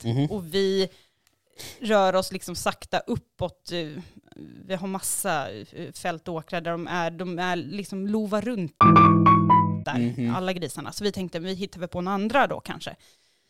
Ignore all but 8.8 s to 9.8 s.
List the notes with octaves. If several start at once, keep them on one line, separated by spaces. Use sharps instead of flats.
G#2 E3 D6
D6
C#6
C#6
B5